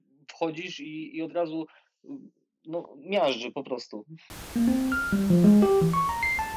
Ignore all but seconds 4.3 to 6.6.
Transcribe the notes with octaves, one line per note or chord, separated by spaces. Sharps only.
A#3
C4
F6
G3
F3
G#3
G4
E3
C#6
A#5
C7
A5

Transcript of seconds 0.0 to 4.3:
wchodzisz i, i od razu no, miażdży po prostu.